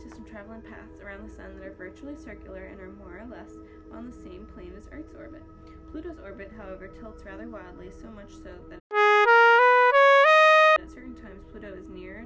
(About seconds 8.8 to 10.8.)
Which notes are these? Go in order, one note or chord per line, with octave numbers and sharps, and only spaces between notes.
G#4
A#4
B4
C#5
D#5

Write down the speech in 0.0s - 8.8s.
system travel in paths around the sun that are virtually circular and are more or less on the same plane as Earth's orbit. Pluto's orbit, however, tilts rather wildly, so much so that